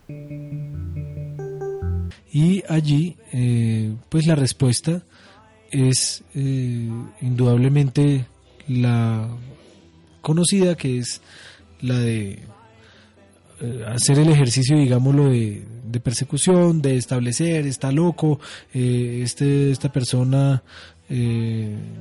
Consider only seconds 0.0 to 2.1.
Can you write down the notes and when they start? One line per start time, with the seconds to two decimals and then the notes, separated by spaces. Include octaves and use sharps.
0.09 D3
0.30 D3
0.52 D3
0.74 F2
0.96 D3
1.17 D3
1.39 G4
1.61 G4
1.82 F2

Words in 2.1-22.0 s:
Y allí pues la respuesta es indudablemente la conocida que es la de eh, hacer el ejercicio, digámoslo, de, de, persecución, de establecer, está loco, eh, este, esta persona eh,